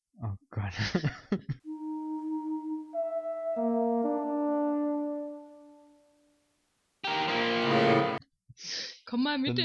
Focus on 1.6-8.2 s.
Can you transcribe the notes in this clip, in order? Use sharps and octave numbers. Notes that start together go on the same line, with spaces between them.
D#4
E5
A#3
D4
G4 A#4
F3 A#3
A2 C#3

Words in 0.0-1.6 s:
Oh Gott.